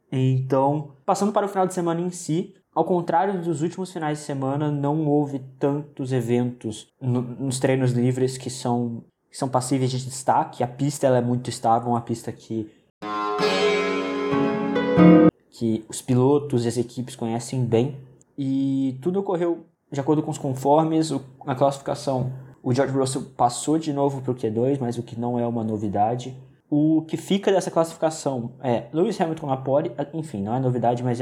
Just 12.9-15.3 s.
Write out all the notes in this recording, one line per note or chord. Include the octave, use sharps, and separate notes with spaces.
G#2
F#2 G#3 G#4 E6
A3 C#4
B4
F3 A3 D#4